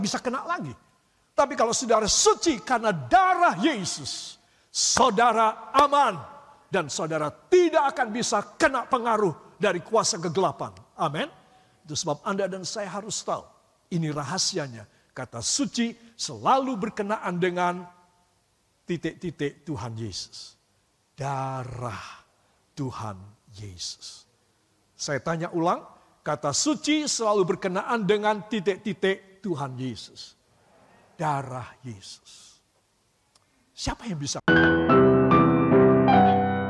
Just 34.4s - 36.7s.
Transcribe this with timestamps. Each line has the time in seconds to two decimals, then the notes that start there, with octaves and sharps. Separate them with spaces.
34.48 E2 F#6
34.56 G6
34.64 F#6
34.89 C3 G3 E6
35.31 E2 D6
35.71 C3 G3
36.08 G5
36.13 G2 F#5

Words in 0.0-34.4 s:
bisa kena lagi. Tapi kalau saudara suci karena darah Yesus, saudara aman dan saudara tidak akan bisa kena pengaruh dari kuasa kegelapan. Amin. Itu sebab Anda dan saya harus tahu. Ini rahasianya. Kata suci selalu berkenaan dengan titik-titik Tuhan Yesus. Darah Tuhan Yesus. Saya tanya ulang, Kata suci selalu berkenaan dengan titik-titik Tuhan Yesus. Darah Yesus. Siapa yang bisa